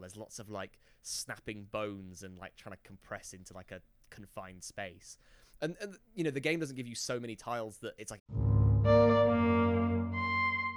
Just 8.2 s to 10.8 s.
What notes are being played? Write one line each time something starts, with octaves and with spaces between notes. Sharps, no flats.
G#1 C#2
A#3 D5
F#2 A#3
C6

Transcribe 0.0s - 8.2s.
There's lots of like snapping bones and like trying to compress into like a confined space. And, and you know the game doesn't give you so many tiles that it's like